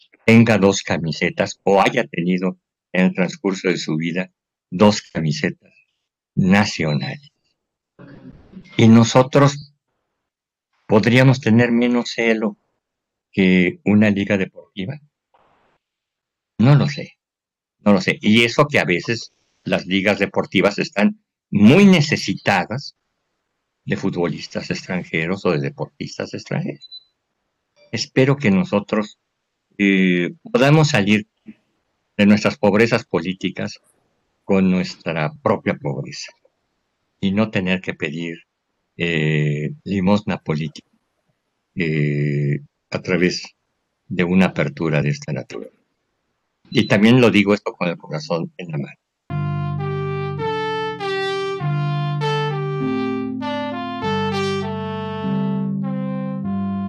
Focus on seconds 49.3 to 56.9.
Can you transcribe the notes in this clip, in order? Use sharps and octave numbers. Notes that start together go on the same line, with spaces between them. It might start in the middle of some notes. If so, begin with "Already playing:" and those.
Already playing: G2 D3 G3 D4 F4
G4
C3 F3 D4 A4
G4
D3 G3 D4 F4
A4
G4
A2 A3 C4
D4
F4
G2 D3 G3 A4
G4
A3
D3 G3 C4
C4
G2 G3 D4 F4